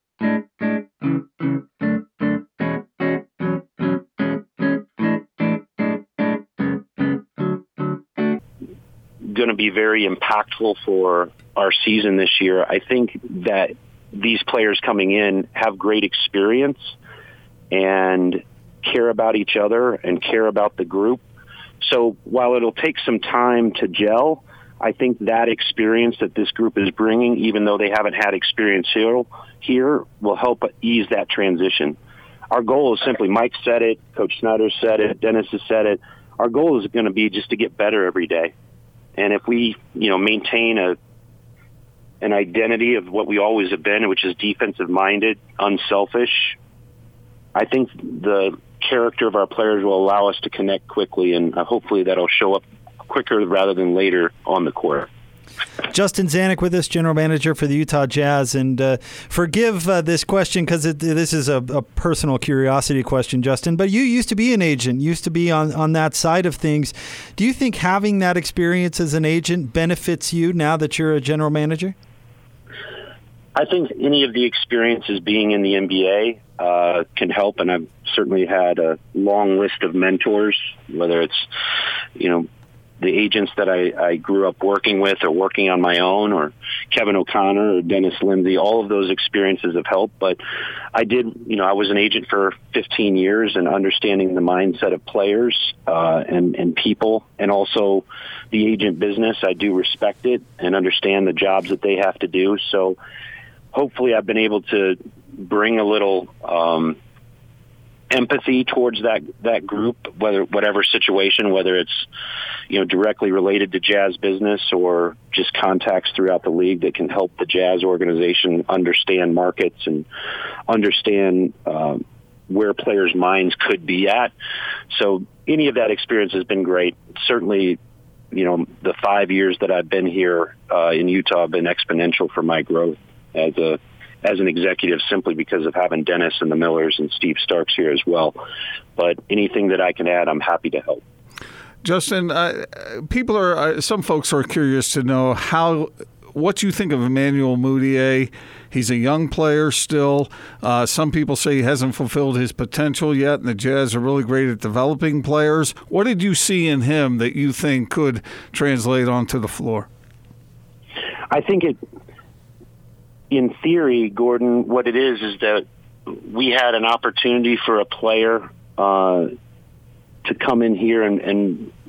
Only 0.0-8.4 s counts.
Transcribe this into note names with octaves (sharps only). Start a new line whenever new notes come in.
A2 G#3 D4
A2 G#3 D4
C#2 C#3 E3
C#2 C#3 E3
F#2 D3 A3 D4
F#2 D3 A3 D4
E2 B2 G#3 C#4 F#4
E2 B2 G#3 C#4 F#4
E2 B2 F#3 C#4
E2 B2 F#3 C#4
E2 B2 G#3 C#4
E2 B2 G#3 C#4
A2 E3 G#3 D4
A2 E3 G#3 D4
B1 A2 G#3 D4
B1 A2 G#3 D4
F#2 C#3 G#3 B3
F#2 C#3 G#3 B3
D2 D3 F#3
D2 D3 F#3
D3 A3 D4 F#4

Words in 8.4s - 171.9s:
going to be very impactful for our season this year. I think that these players coming in have great experience and care about each other and care about the group. So while it'll take some time to gel, I think that experience that this group is bringing, even though they haven't had experience here, here will help ease that transition our goal is simply Mike said it, Coach Snyder said it, Dennis has said it. Our goal is going to be just to get better every day. And if we, you know, maintain a an identity of what we always have been, which is defensive minded, unselfish, I think the character of our players will allow us to connect quickly, and uh, hopefully that'll show up quicker rather than later on the court. Justin Zanik with us, general manager for the Utah Jazz. And uh, forgive uh, this question because this is a, a, personal curiosity question, Justin. But you used to be an agent, used to be on, on that side of things. Do you think having that experience as an agent benefits you now that you're a general manager? I think any of the experiences being in the NBA uh, can help, and I've certainly had a long list of mentors, whether it's you know the agents that I, I grew up working with or working on my own or Kevin O'Connor or Dennis Lindsey, all of those experiences have helped. But I did, you know, I was an agent for 15 years and understanding the mindset of players uh, and, and people and also the agent business. I do respect it and understand the jobs that they have to do. So hopefully I've been able to bring a little, um, empathy towards that that group, whether whatever situation, whether it's you know directly related to Jazz business or just contacts throughout the league that can help the Jazz organization understand markets and understand um, where players' minds could be at. So any of that experience has been great. Certainly, you know the five years that I've been here uh, in Utah have been exponential for my growth as a as an executive simply because of having Dennis and the Millers and Steve Starks here as well. But anything that I can add, I'm happy to help. Justin, uh, people are uh, some folks are curious to know how what you think of Emmanuel Mudiay. He's a young player still. Uh, some people say he hasn't fulfilled his potential yet, and the Jazz are really great at developing players. What did you see in him that you think could translate onto the floor? I think it in theory, Gordon, what it is is that we had an opportunity for a player uh, to come in here, and, and